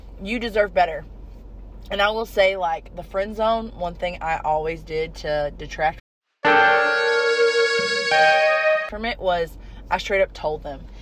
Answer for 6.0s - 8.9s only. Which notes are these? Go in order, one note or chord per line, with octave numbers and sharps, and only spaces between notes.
D4 A4 A#4 C#5 G5
D#5 G5